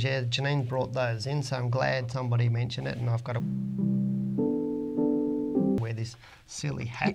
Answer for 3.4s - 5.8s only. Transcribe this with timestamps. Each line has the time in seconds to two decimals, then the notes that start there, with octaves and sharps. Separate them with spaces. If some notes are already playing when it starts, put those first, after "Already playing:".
Already playing: C3 E3 G3
3.79 C3 E3 G3
4.37 E3 B3 D4 A4
4.96 E3 B3 D4 A4
5.55 E3 G3 C4 G4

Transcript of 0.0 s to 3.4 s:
Yeah, Janine brought those in, so I'm glad somebody mentioned it and I've got to